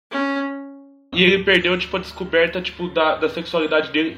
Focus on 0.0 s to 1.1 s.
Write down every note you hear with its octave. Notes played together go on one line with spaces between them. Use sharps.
C#4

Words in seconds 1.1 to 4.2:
E ele perdeu, tipo, a descoberta, tipo, da, da sexualidade dele.